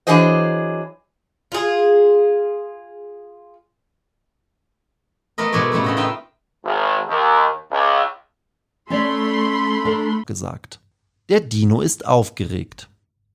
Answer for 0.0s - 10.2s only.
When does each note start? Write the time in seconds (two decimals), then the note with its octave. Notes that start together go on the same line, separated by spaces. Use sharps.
0.07 E3 F#3 D4 G#4 C5 D#5
1.52 F4 G#4
5.38 A3 B3 A#4 D#5
5.52 G#2 B2 A3 C#5 D5
5.72 A2 C#3 G3 A3 E4
5.84 C#3 D#5 F#5
5.97 B3 D#4 F4 E5 G5
6.63 G#1
7.08 D#2
7.71 C#2
8.90 A3 C#4 C#5 D5 B5 C6
9.85 D4 A4 A#4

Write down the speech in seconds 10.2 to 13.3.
gesagt. Der Dino ist aufgeregt.